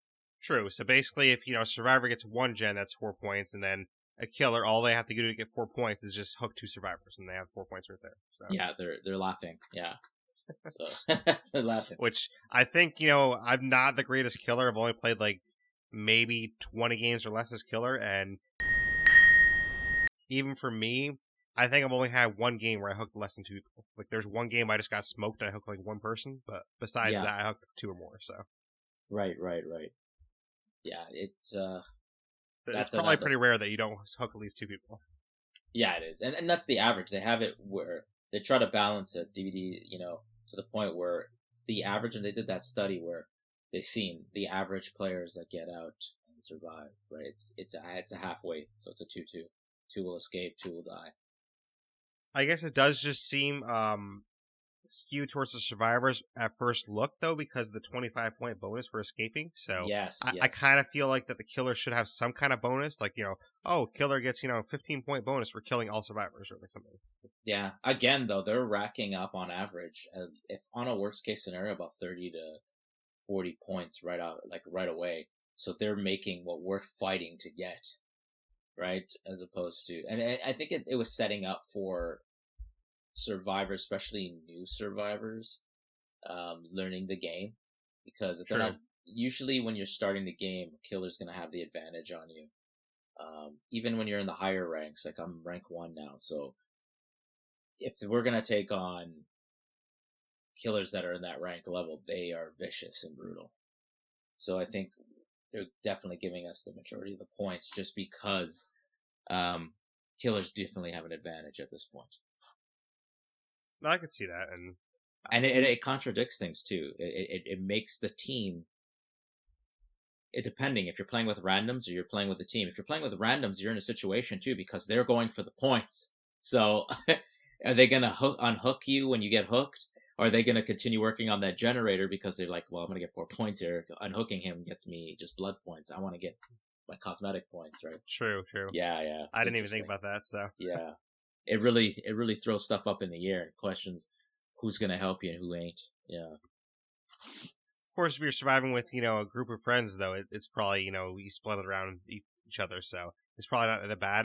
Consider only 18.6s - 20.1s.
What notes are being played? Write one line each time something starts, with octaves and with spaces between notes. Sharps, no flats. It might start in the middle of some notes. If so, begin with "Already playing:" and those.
Already playing: A#6
A#6